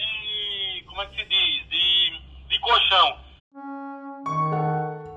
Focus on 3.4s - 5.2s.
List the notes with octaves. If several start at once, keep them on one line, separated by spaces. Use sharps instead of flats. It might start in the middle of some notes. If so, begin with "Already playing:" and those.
C#4
D#3 C#6
A4 F#5